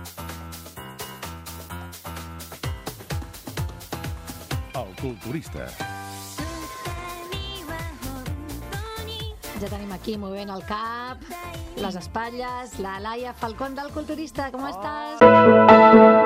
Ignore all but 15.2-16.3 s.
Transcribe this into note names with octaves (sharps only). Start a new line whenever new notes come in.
A2 B4 E5
A3
A3 E5 A5
A3